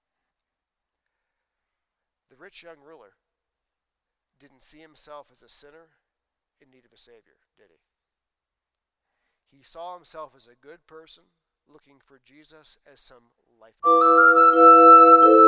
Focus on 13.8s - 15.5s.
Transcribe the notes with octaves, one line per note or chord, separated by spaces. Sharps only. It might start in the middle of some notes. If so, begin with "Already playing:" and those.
E4 B4 F5 D6
E6
F6
E6
E4 B4 F5 E6
E4 A4 C5 E6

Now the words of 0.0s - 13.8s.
The rich young ruler didn't see himself as a sinner in need of a Savior, did he? He saw himself as a good person looking for Jesus as some life